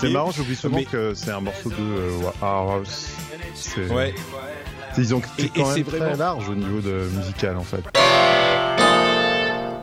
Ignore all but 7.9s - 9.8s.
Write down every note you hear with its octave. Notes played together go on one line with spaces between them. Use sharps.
C3 F3 B4 C#5 D5 C6
A#1 G#3 D#4 A4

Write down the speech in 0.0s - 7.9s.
C'est marrant, j'oublie souvent Mais- que c'est un morceau de euh, Our House. C'est- Ouais, Ils ont et quand même très vraiment- large au niveau de musical en fait.